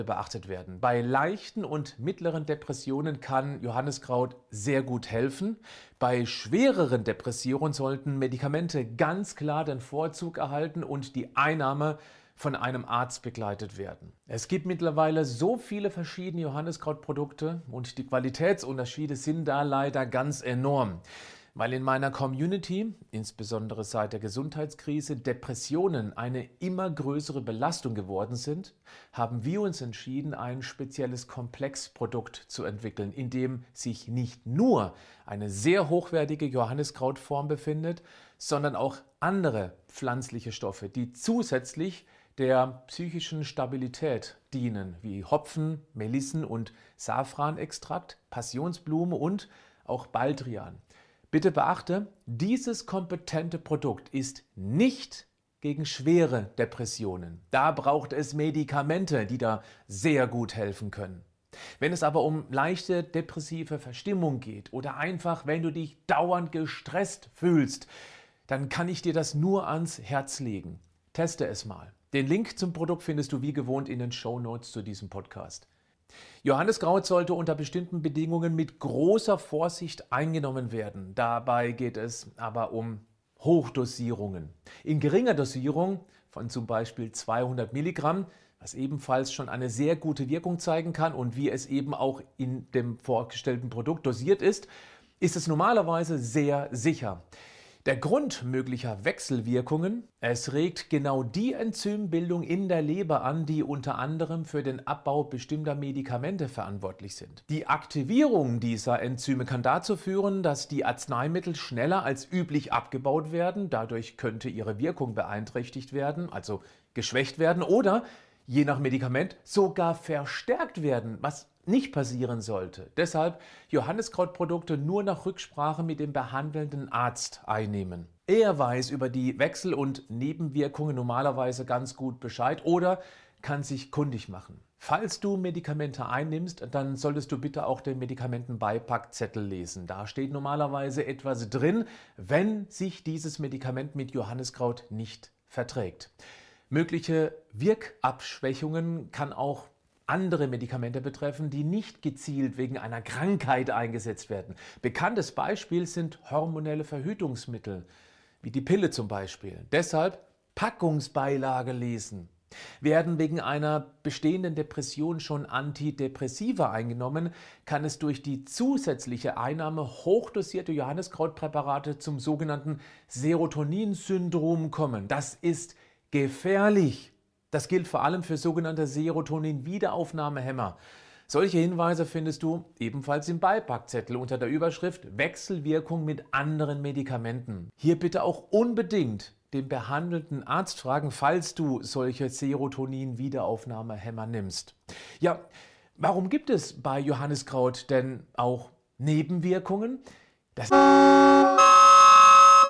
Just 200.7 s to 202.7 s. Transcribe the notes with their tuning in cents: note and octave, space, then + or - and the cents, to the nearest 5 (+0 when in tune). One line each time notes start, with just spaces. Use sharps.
C#4 +0 G4 -45
C#5 +0 C6 +15 E6 -45